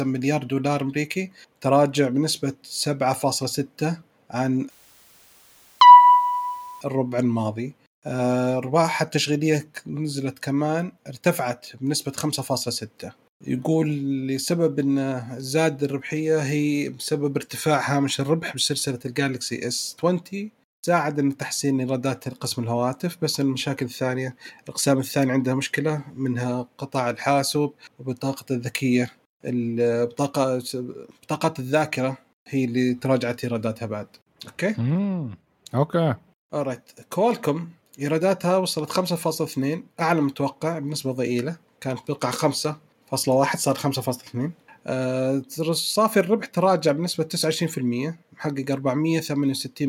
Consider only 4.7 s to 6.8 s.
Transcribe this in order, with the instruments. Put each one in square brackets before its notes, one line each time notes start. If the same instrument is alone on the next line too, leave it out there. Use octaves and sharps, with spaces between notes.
[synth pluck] B5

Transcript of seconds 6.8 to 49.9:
الربع الماضي. آه، أرباحها التشغيلية نزلت كمان ارتفعت بنسبة 5.6 يقول لسبب أن زاد الربحية هي بسبب ارتفاع هامش الربح بسلسلة الجالكسي إس 20 ساعد إن تحسين إيرادات قسم الهواتف بس المشاكل الثانية الأقسام الثانية عندها مشكلة منها قطاع الحاسوب وبطاقة الذكية. البطاقه بطاقات الذاكرة هي اللي تراجعت إيراداتها بعد. أوكي. أوكي. alright كوالكم إيراداتها وصلت 5.2 أعلى من المتوقع بنسبة ضئيلة. كانت توقع 5.1 صار 5.2 آه، صافي الربح تراجع بنسبة 29% محقق 468